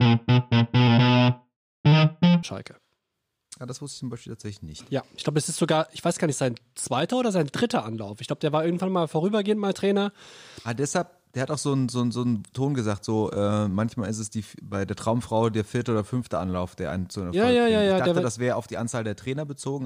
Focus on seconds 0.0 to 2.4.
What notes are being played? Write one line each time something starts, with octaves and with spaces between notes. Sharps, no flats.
B2
A#2
B2
A#2
B2
A#2
B2
D3
D#3
F3